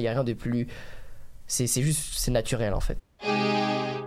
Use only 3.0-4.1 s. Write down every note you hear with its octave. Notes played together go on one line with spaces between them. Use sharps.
C3 G#3 D#4 G4 G#4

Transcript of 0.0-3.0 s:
Il y a rien de plus. C'est c'est juste, c'est naturel en fait.